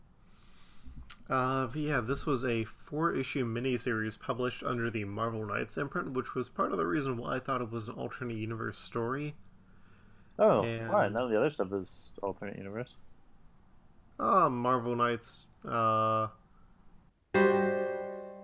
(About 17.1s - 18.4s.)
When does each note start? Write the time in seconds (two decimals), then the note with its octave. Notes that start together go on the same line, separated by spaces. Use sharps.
17.34 G3 F#4 C5 D#5